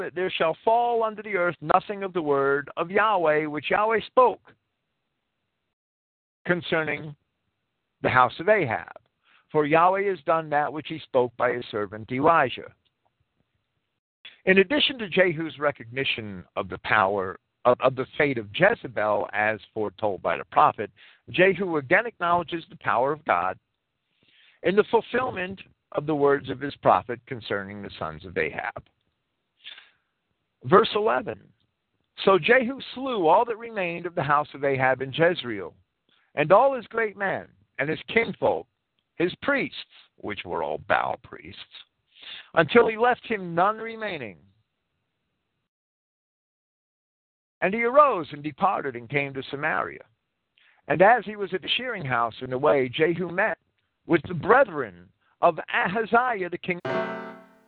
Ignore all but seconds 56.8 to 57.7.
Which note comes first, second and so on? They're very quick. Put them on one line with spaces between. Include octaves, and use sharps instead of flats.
C3 F#3 A3